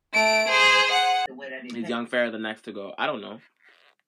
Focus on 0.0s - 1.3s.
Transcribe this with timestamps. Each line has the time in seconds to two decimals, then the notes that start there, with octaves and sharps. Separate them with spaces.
0.14 A3 D7
0.48 G#4 C5
0.92 F#5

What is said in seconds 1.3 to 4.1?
the way that it is. Is young Pharaoh the next to go? I don't know.